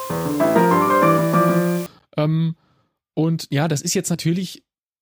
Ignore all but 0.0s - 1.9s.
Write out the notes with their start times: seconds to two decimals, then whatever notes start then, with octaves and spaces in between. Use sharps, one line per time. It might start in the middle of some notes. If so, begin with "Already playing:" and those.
Already playing: C5 C6
0.10 E2
0.25 D3
0.40 A1 E4 E5
0.55 F3 A#4 A#5
0.71 G2 C6
0.81 D6
0.87 G2 C5 C6
1.02 E3 D5 D6
1.18 E3
1.33 F3 D5 D6
1.49 F3